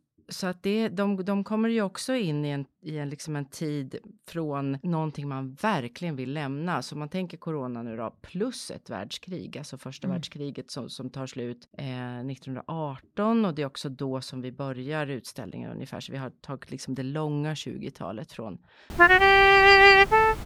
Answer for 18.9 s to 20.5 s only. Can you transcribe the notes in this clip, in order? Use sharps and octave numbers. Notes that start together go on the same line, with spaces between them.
F4
F#4
G4
A4